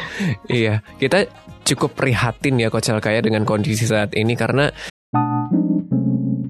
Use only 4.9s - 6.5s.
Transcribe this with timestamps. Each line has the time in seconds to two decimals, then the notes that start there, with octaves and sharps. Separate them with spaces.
5.13 B2 A3 D4 F#5 A5 D#6
5.51 F3 G3 G#3 C4 D4 D#4
5.91 C3 F#3 G#3 A3 C4 C#4